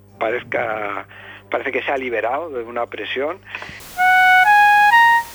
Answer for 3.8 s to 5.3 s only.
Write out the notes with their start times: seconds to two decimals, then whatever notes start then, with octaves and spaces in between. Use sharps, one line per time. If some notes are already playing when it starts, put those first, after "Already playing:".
3.98 F#5
4.45 G#5
4.91 A#5